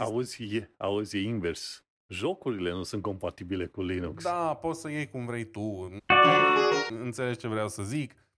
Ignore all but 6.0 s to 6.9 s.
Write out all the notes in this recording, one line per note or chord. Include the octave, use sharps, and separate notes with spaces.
F#4 D5
D3 F3
A3
G#4
A#4